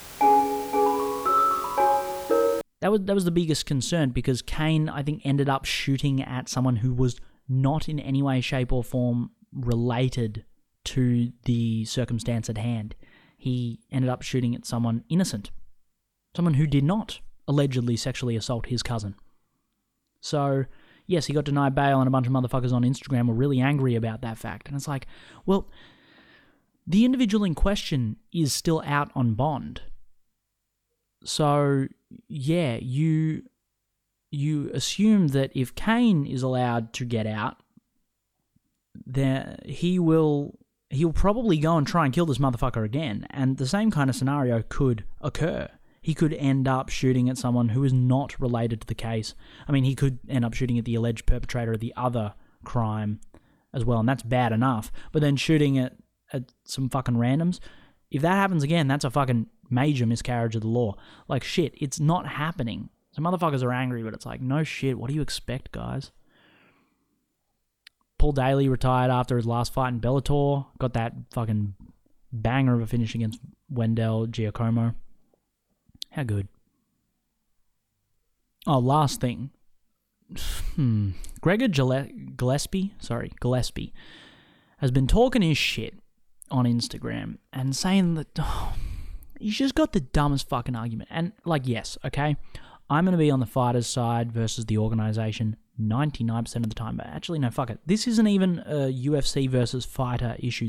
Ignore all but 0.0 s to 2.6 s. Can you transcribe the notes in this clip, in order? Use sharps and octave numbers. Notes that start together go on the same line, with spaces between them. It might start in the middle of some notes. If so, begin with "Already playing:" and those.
C#4 G#4 B4 G#5
C#4 G#4 B4 G#5
B5
C#6
F#4 C#5 E6
D#6
C#6
B5
F#4 C#5 G#5
E4 A#4 C#5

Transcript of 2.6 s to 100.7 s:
That was that was the biggest concern because Cain I think ended up shooting at someone who was not in any way shape or form related to the circumstance at hand. He ended up shooting at someone innocent. Someone who did not allegedly sexually assault his cousin. So, yes, he got denied bail, and a bunch of motherfuckers on Instagram were really angry about that fact. And it's like, well, the individual in question is still out on bond. So, yeah, you you assume that if Cain is allowed to get out, then he will he'll probably go and try and kill this motherfucker again. And the same kind of scenario could occur. He could end up shooting at someone who is not related to the case. I mean, he could end up shooting at the alleged perpetrator of the other crime as well, and that's bad enough. But then shooting at, at some fucking randoms, if that happens again, that's a fucking major miscarriage of the law. Like, shit, it's not happening. So motherfuckers are angry, but it's like, no shit, what do you expect, guys? Paul Daley retired after his last fight in Bellator. Got that fucking banger of a finish against Wendell Giacomo. How good. Oh, last thing. Hmm. Gregor Gillespie, sorry, Gillespie, has been talking his shit on Instagram and saying that oh, he's just got the dumbest fucking argument. And, like, yes, okay, I'm going to be on the fighter's side versus the organization 99% of the time. But actually, no, fuck it. This isn't even a UFC versus fighter issue.